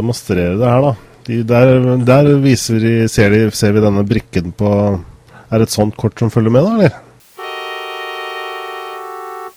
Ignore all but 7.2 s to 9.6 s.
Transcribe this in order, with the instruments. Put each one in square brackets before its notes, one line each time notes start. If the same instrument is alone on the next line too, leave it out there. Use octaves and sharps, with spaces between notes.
[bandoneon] F#4 G4 A4 [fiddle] A#4 D#5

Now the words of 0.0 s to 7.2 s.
demonstrere det her, da. De, der der viser de, ser, de, ser vi denne brikken på Er det et sånt kort som følger med, da, eller?